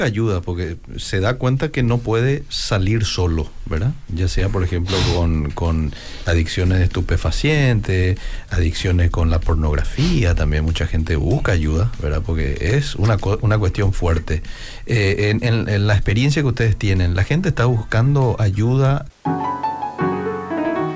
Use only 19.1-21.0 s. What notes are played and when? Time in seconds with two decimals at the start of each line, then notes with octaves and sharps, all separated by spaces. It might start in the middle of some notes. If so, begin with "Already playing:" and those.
19.25 F#2 C#3 F#3 G#5
19.40 A5
19.44 B5
19.63 A5
19.82 G#5
19.98 F#2 C#3 F#3 F#4
20.12 G#4
20.25 A4
20.50 E4
20.57 D#4
20.65 E4
20.76 D#3 F#4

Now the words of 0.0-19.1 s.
ayuda porque se da cuenta que no puede salir solo, ¿verdad? Ya sea, por ejemplo, con, con adicciones estupefacientes, adicciones con la pornografía, también mucha gente busca ayuda, ¿verdad? Porque es una, una cuestión fuerte. Eh, en, en- en la experiencia que ustedes tienen, ¿la gente está buscando ayuda